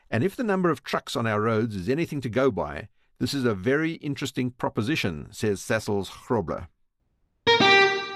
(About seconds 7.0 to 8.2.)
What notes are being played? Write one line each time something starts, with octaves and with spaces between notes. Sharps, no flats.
A#4
G4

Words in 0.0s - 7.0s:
And if the number of trucks on our roads is anything to go by, this is a very interesting proposition, says Sasol's Grobler.